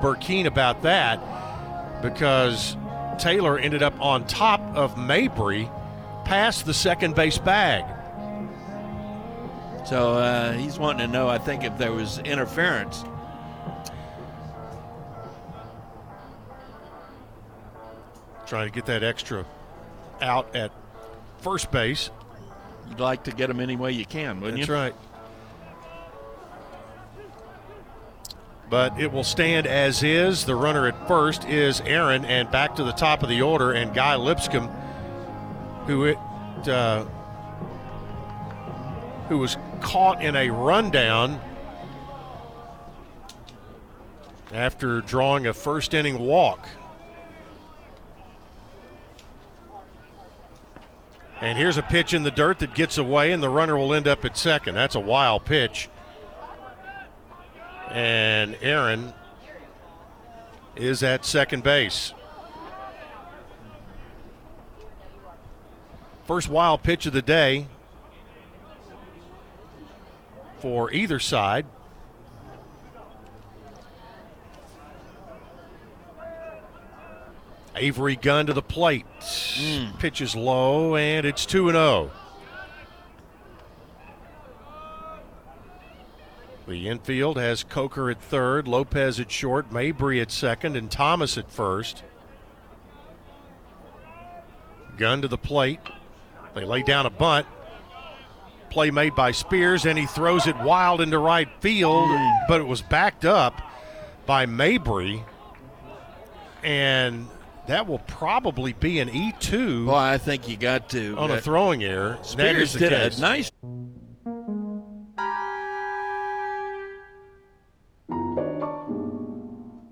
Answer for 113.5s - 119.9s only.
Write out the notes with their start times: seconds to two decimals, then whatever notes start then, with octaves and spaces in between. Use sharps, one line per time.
113.63 B2
113.95 A#1
114.26 A#3
114.48 G#3
115.18 G4 G#5 A#5 B5 F6
118.09 F#1 E2 F4 A#5
118.36 D#3 D4 D#4 F#4 C#5 D5
118.61 D5 A5 C#6 D6
118.87 B1 G2 A#2 G#3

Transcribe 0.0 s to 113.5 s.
Burkeen about that because Taylor ended up on top of Mabry past the second base bag. So uh, he's wanting to know, I think, if there was interference. Trying to get that extra out at first base. You'd like to get them any way you can, wouldn't That's you? That's right. But it will stand as is. The runner at first is Aaron, and back to the top of the order, and Guy Lipscomb, who it uh, who was caught in a rundown after drawing a first inning walk. And here's a pitch in the dirt that gets away, and the runner will end up at second. That's a wild pitch. And Aaron is at second base. First wild pitch of the day for either side. Avery Gunn to the plate. Mm. Pitches low, and it's 2 and oh. 0. The infield has Coker at third, Lopez at short, Mabry at second, and Thomas at first. Gunn to the plate. They lay down a bunt. Play made by Spears, and he throws it wild into right field, mm. but it was backed up by Mabry. And that will probably be an E2 Well, I think you got to. on uh, a throwing error. Spears did case. a nice